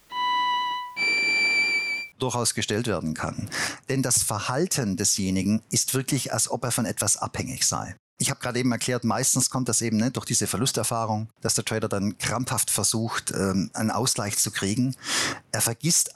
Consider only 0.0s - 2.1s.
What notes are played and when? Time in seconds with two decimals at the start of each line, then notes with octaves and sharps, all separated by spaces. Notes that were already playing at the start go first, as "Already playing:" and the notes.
0.13 B5
0.99 D7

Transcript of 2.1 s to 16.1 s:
durchaus gestellt werden kann. Denn das Verhalten desjenigen ist wirklich, als ob er von etwas abhängig sei. Ich habe gerade eben erklärt, meistens kommt das eben ne, durch diese Verlusterfahrung, dass der Trader dann krampfhaft versucht, ähm, einen Ausgleich zu kriegen. Er vergisst